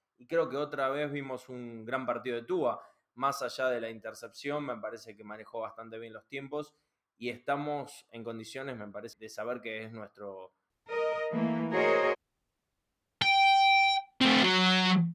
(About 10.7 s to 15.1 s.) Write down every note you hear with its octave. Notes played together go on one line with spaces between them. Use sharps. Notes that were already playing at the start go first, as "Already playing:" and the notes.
A#4 D#5
E3 A3 A#3
F#4 G#4 A#4 C5 C#5 D#5
G5
A3 C4
F#3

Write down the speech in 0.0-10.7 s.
y creo que otra vez vimos un gran partido de Tua. Más allá de la intercepción, me parece que manejó bastante bien los tiempos y estamos en condiciones, me parece, de saber que es nuestro,